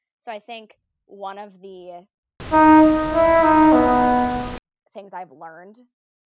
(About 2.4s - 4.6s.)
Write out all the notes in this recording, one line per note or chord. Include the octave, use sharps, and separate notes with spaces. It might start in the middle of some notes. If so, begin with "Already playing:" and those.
D#4
E4
D#4
B3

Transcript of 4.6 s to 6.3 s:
things I've learned